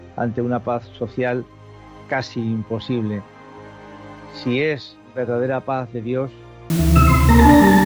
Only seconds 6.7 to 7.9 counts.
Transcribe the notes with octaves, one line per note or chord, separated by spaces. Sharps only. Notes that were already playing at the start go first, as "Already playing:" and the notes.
Already playing: E3
D2
C3 E6
C6
D2
A#3 A#5
A5
D4 A#5
G3 A5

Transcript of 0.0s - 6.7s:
ante una paz social casi imposible. Si es verdadera paz de Dios,